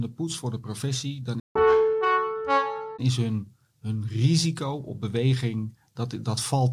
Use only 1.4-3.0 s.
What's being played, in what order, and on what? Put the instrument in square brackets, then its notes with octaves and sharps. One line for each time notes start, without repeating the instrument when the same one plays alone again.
[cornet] F#4 [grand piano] A4
[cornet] F#4
C#4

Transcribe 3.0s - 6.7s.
is hun, hun risico op beweging, dat, dat valt